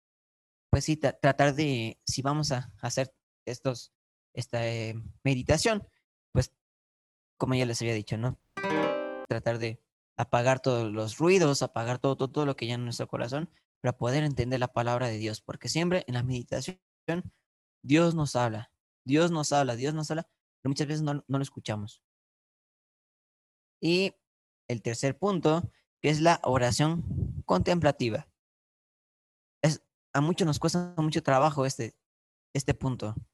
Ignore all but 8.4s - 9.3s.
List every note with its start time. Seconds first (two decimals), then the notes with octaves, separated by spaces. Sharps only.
8.57 G4
8.63 G3
8.70 D#3
8.76 C#4
8.83 C4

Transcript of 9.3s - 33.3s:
Tratar de apagar todos los ruidos, apagar todo, todo, todo lo que ya en nuestro corazón, para poder entender la palabra de Dios, porque siempre en la meditación Dios nos habla, Dios nos habla, Dios nos habla, pero muchas veces no, no lo escuchamos. Y el tercer punto, que es la oración contemplativa a muchos nos cuesta mucho trabajo este, este punto,